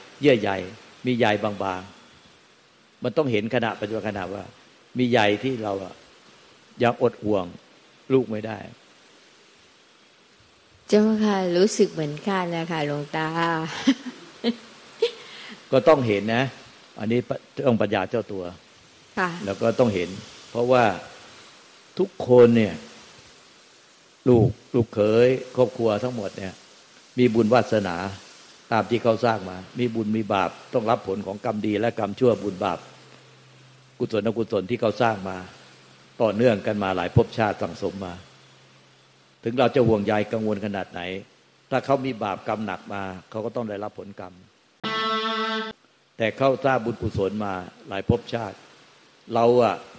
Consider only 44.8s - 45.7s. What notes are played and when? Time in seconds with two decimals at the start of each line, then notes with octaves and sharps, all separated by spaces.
44.85 A3